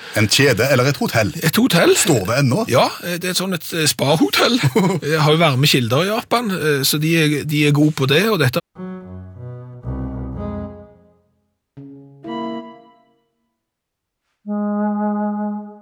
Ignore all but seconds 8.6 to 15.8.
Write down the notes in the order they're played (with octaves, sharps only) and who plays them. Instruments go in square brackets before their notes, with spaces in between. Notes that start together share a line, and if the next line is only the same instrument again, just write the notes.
[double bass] F#3
F#2
B2
C2 B2
F2 G#3
[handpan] C#3
[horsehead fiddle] A#3 B5 [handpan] E4
[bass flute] G#3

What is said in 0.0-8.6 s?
En kjede eller et hotell? Et hotell. Står det ennå? Ja, eh, det er sånn et spahotell. Har jo varme kilder i Japan, så de er, de er gode på det. Og dette